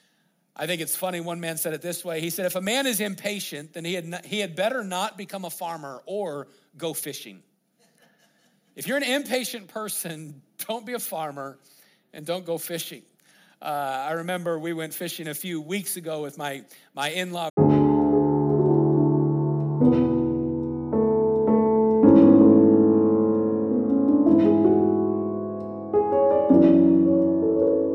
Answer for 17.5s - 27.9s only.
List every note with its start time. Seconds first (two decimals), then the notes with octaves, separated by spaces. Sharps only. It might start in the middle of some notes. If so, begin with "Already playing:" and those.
17.57 D2 D3 G#4
18.13 G#4
18.50 G#4
18.59 F#4
18.68 E4
18.96 D4
19.80 E2 B2 B3
20.93 A3
21.47 A3
22.03 G#2 E3 C#4
22.22 B3
22.40 A3
23.71 B3
23.90 C#4
24.08 D4
24.26 G#2 E3 E4
24.45 G#4
24.64 F#4
25.93 G#4
26.12 C#5
26.31 D5
26.50 F#2 E3 D5
27.05 C#5
27.42 A4
27.56 C#5
27.62 B4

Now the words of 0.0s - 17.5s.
I think it's funny. One man said it this way. He said, If a man is impatient, then he had, not, he had better not become a farmer or go fishing. If you're an impatient person, don't be a farmer and don't go fishing. Uh, I remember we went fishing a few weeks ago with my, my in law,